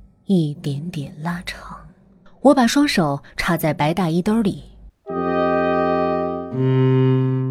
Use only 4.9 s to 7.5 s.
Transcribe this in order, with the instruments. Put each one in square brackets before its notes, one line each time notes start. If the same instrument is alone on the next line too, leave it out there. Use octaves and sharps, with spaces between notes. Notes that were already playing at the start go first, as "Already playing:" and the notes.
[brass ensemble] F2 G4 D#5
[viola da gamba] C3